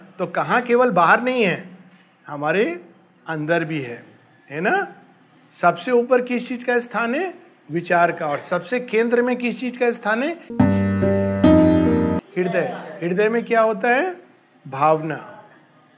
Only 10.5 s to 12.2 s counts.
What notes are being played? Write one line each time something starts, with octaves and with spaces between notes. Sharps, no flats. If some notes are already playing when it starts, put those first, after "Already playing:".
Already playing: A#3
G2
G3
F2 D#4
A#3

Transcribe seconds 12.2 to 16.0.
हृदय। हृदय में क्या होता है? भावना।